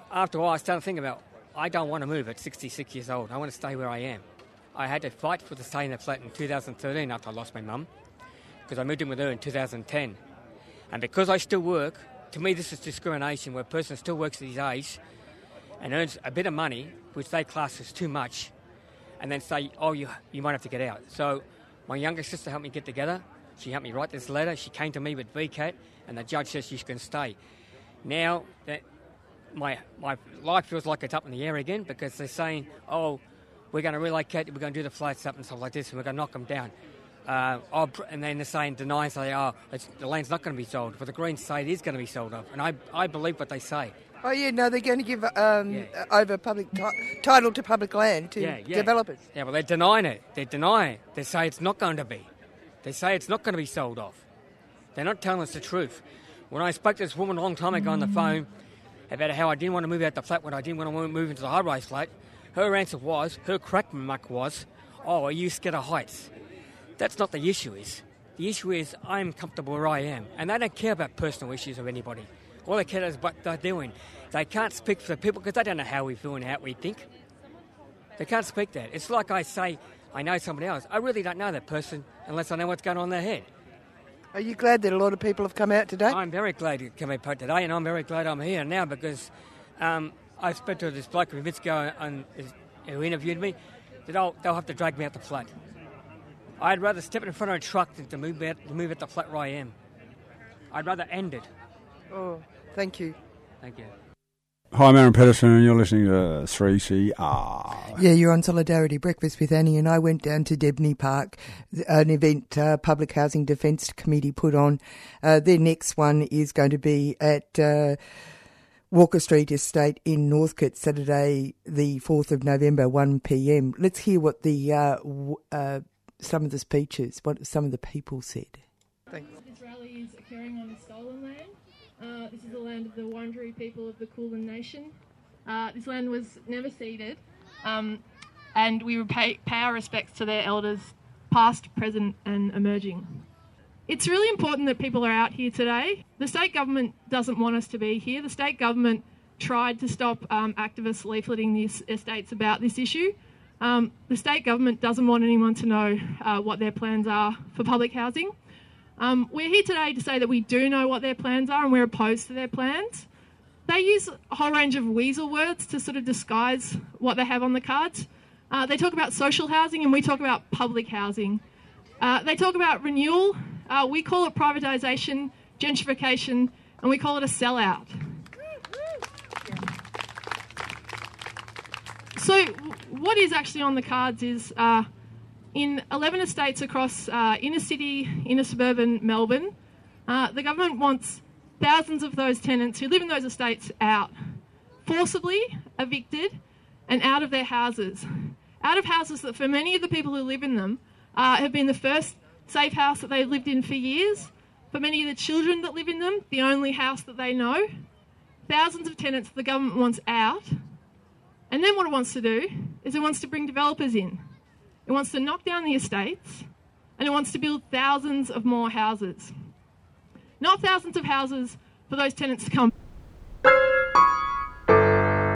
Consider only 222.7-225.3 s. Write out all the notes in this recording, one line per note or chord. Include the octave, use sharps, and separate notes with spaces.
C5 C#5 E6 F6 G#6 C7
B5 C#6 D#6
G1 A4 D6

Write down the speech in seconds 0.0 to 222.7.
after a while, I started thinking about I don't want to move at 66 years old. I want to stay where I am. I had to fight for the stay in the flat in 2013 after I lost my mum, because I moved in with her in 2010. And because I still work, to me this is discrimination where a person still works at his age and earns a bit of money, which they class as too much, and then say, oh, you, you might have to get out. So my younger sister helped me get together. She helped me write this letter. She came to me with VCAT, and the judge says she can stay. Now that my, my life feels like it's up in the air again because they're saying, oh, we're going to relocate, we're going to do the flights up and stuff like this, and we're going to knock them down. Uh, oh, and then they're saying, denying, say, oh, it's, the land's not going to be sold. But the Greens say it is going to be sold off. And I, I believe what they say. Oh yeah, no, they're going to give um, uh, over public ti- title to public land to yeah, yeah. developers. Yeah, well, they're denying it. They're denying it. They say it's not going to be. They say it's not going to be sold off. They're not telling us the truth. When I spoke to this woman a long time ago on the phone about how I didn't want to move out the flat when I didn't want to move into the high rise flat, her answer was, her crack remark was, oh, are you scared of heights? That's not the issue. Is the issue is I'm comfortable where I am, and they don't care about personal issues of anybody. All they care is what they're doing. They can't speak for the people because they don't know how we feel and how we think. They can't speak that. It's like I say, I know somebody else. I really don't know that person unless I know what's going on in their head. Are you glad that a lot of people have come out today? I'm very glad to come out today, and I'm very glad I'm here now because um, I spoke to this bloke from Vitzko and, who interviewed me that they'll, they'll have to drag me out the flat. I'd rather step in front of a truck than to move out, to move at the flat where I am. I'd rather end it. Oh, thank you. Thank you. Hi, I'm Aaron Pedersen, and you're listening to 3CR. Yeah, you're on Solidarity Breakfast with Annie, and I went down to Debney Park, an event uh, Public Housing Defence Committee put on. Uh, their next one is going to be at uh, Walker Street Estate in Northcote, Saturday, the 4th of November, 1 pm. Let's hear what the uh, w- uh, some of the speeches, what some of the people said. Thanks. This rally is occurring on stolen land. Uh, this is the land of the Wurundjeri people of the Kulin Nation. Uh, this land was never ceded, um, and we pay, pay our respects to their elders, past, present, and emerging. It's really important that people are out here today. The state government doesn't want us to be here. The state government tried to stop um, activists leafleting the estates about this issue. Um, the state government doesn't want anyone to know uh, what their plans are for public housing. Um, we're here today to say that we do know what their plans are and we're opposed to their plans. They use a whole range of weasel words to sort of disguise what they have on the cards. Uh, they talk about social housing and we talk about public housing. Uh, they talk about renewal. Uh, we call it privatisation, gentrification, and we call it a sellout. So, what is actually on the cards is uh, in 11 estates across uh, inner city, inner suburban Melbourne, uh, the government wants thousands of those tenants who live in those estates out, forcibly evicted and out of their houses. Out of houses that, for many of the people who live in them, uh, have been the first safe house that they've lived in for years. For many of the children that live in them, the only house that they know. Thousands of tenants the government wants out. And then what it wants to do is it wants to bring developers in. It wants to knock down the estates and it wants to build thousands of more houses. Not thousands of houses for those tenants to come